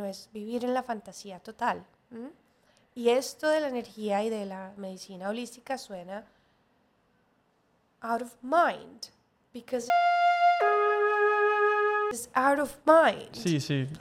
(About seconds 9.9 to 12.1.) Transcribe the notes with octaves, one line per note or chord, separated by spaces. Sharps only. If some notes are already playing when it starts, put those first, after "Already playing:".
Already playing: F5
G#4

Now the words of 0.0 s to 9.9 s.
es vivir en la fantasía total. Y esto de la energía y de la medicina holística suena out of mind, because